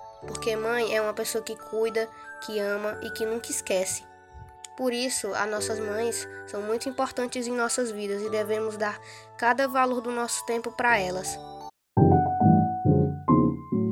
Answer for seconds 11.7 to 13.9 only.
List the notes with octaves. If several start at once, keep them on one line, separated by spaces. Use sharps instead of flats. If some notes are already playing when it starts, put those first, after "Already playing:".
G1 F#2 C#3 E3 G3 G5
F#5
F#5
A1 G2 E3 F#5
F#2 D3 F3 G#3 C#4
E2 C#3 F3 A#3 D#4 C6
A2 F#3